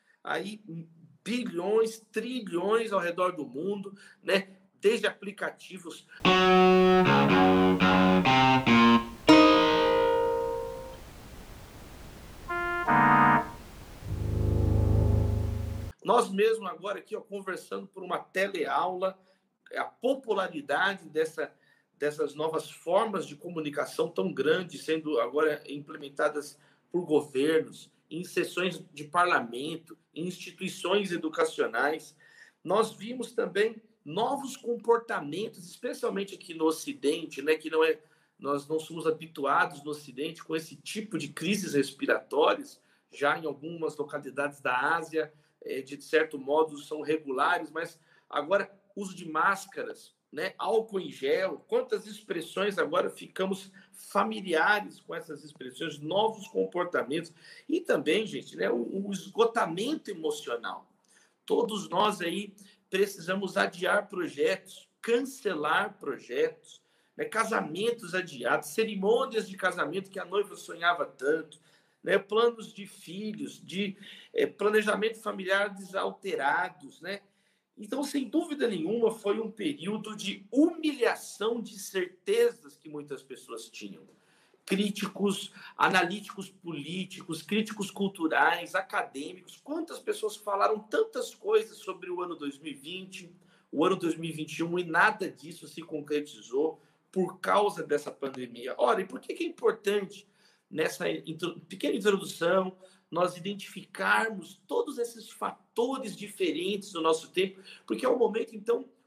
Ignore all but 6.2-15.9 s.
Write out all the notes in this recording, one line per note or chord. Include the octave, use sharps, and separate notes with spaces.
F#3
C#2
F#2
F#2
C3
A#2
D#4 A#4 C5
F4
D3 G#3 A#3 B3 D#4
G#1 D#2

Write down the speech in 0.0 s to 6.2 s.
aí bilhões, trilhões ao redor do mundo, né? desde aplicativos.